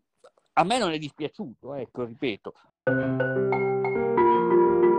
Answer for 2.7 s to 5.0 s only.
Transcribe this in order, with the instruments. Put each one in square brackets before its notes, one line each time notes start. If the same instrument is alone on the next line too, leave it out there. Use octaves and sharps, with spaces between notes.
[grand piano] C3 [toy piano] C5
[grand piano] C3
[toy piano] C5
[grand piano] G3
[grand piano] G3 [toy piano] G5
[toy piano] G5
[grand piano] A#3
[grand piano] A#3 [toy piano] F4
[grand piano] F3
[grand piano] G3 [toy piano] F4
[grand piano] A#3
[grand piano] G3 [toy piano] F4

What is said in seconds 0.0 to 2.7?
a me non è dispiaciuto, ecco, ripeto,